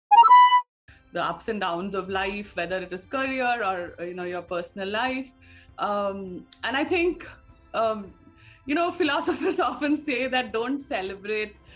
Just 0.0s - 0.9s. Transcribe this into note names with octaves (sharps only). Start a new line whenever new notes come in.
G#5
A#5
E6
B5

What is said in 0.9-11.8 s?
the ups and downs of life, whether it is career or you know your personal life. Um, and I think, um, you know, philosophers often say that don't celebrate